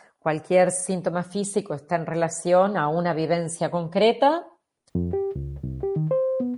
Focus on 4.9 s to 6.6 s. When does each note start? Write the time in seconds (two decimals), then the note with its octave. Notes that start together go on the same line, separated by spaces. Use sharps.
4.95 F2
5.13 G4
5.36 C#2
5.63 C2
5.83 G4
5.96 D#3
6.11 C5
6.40 B3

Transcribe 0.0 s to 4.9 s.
cualquier síntoma físico está en relación a una vivencia concreta.